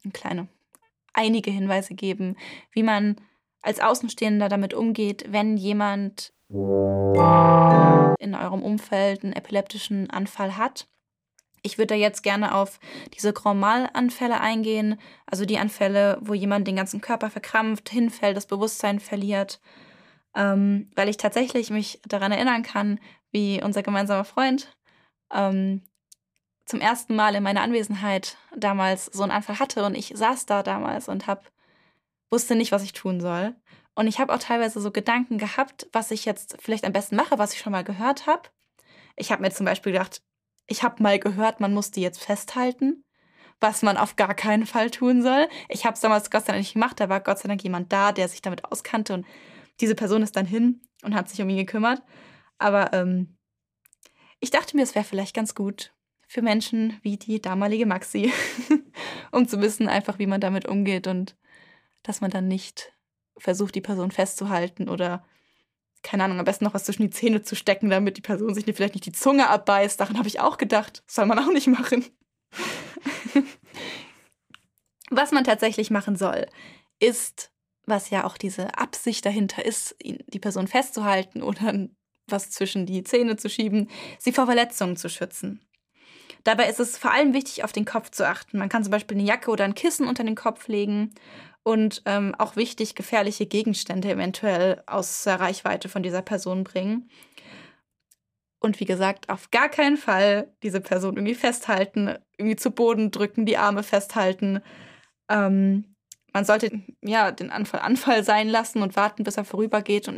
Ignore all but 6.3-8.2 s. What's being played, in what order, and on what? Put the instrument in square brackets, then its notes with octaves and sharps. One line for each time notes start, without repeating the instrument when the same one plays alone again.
[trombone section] G2
[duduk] E3 [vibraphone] C5 A5 D6
[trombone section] D3 G3 B3 [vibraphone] G4 A4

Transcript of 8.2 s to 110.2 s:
in eurem Umfeld einen epileptischen Anfall hat. Ich würde da jetzt gerne auf diese Grand Mal-Anfälle eingehen, also die Anfälle, wo jemand den ganzen Körper verkrampft, hinfällt, das Bewusstsein verliert. ähm, weil ich tatsächlich mich daran erinnern kann, wie unser gemeinsamer Freund ähm, zum ersten Mal in meiner Anwesenheit damals so einen Anfall hatte und ich saß da damals und hab, wusste nicht, was ich tun soll. Und ich habe auch teilweise so Gedanken gehabt, was ich jetzt vielleicht am besten mache, was ich schon mal gehört habe. Ich habe mir zum Beispiel gedacht, ich habe mal gehört, man muss die jetzt festhalten, was man auf gar keinen Fall tun soll. Ich habe es damals Gott sei Dank nicht gemacht, da war Gott sei Dank jemand da, der sich damit auskannte und diese Person ist dann hin und hat sich um ihn gekümmert. Aber ähm, ich dachte mir, es wäre vielleicht ganz gut für Menschen wie die damalige Maxi, um zu wissen einfach, wie man damit umgeht und dass man dann nicht versucht, die Person festzuhalten oder keine Ahnung, am besten noch was zwischen die Zähne zu stecken, damit die Person sich vielleicht nicht die Zunge abbeißt. Daran habe ich auch gedacht. Das soll man auch nicht machen. was man tatsächlich machen soll, ist, was ja auch diese Absicht dahinter ist, die Person festzuhalten oder was zwischen die Zähne zu schieben, sie vor Verletzungen zu schützen. Dabei ist es vor allem wichtig, auf den Kopf zu achten. Man kann zum Beispiel eine Jacke oder ein Kissen unter den Kopf legen und ähm, auch wichtig, gefährliche Gegenstände eventuell aus der Reichweite von dieser Person bringen. Und wie gesagt, auf gar keinen Fall diese Person irgendwie festhalten, irgendwie zu Boden drücken, die Arme festhalten. Ähm, man sollte ja den Anfall Anfall sein lassen und warten, bis er vorübergeht und